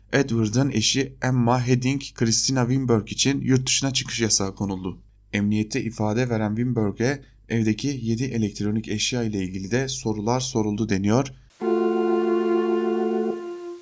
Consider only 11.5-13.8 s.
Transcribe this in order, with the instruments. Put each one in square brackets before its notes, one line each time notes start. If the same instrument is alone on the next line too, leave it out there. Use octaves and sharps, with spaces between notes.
[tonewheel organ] A3 F#4 [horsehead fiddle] F4